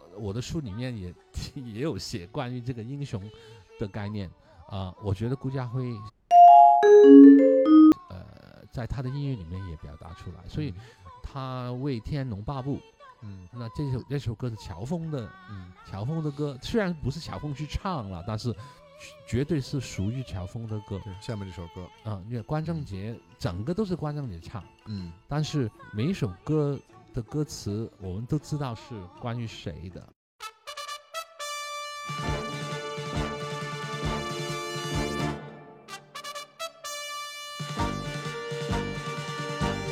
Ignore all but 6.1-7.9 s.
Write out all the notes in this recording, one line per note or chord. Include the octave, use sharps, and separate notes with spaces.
F5
G#5
G#4
C#4
A4
C5
D#4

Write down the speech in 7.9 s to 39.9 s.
呃在他的音乐里面也表达出来，所以他为天龙八部。嗯那这首这首歌是乔峰的嗯乔峰的歌，虽然不是乔峰去唱了，但是绝对是属于乔峰的歌对，下面这首歌，啊、因为关正杰整个都是关正杰唱，嗯但是每一首歌的歌词我们都知道是关于谁的。